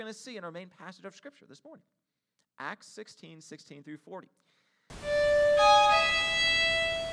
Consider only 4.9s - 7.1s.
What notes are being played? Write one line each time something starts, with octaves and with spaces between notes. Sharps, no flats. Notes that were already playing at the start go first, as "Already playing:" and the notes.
D5
G#5 D#6
E5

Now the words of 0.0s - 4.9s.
going to see in our main passage of Scripture this morning. Acts 16, 16 through 40.